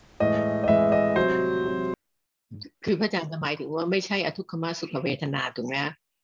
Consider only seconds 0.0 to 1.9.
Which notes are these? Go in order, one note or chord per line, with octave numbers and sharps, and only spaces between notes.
A2 E3 G#3 D#5
D#5
A2 E3 G#3 E5
D#5
C3 F#3 C5
C3 F#3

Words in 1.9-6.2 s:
คือพระอาจารย์หมายถึงว่าไม่ใช่อทุกขมสุขเวทนาถูกไหม